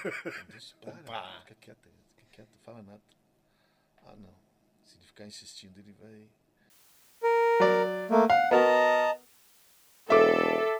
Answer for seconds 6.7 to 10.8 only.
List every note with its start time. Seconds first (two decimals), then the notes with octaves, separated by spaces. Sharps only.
7.23 A#4
7.60 F#3 D5
8.11 A3 A#3
8.30 F5 F#5
8.51 B3 F#4 A#4 D#5 A5 A#5
10.10 E1 A4 E5 D6